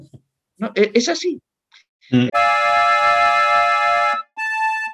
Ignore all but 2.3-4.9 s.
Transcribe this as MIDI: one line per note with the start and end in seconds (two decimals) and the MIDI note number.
2.34 4.13 74
2.34 4.13 77
2.34 4.13 80
2.34 4.19 88
4.38 4.86 81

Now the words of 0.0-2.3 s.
E, es así. Mm.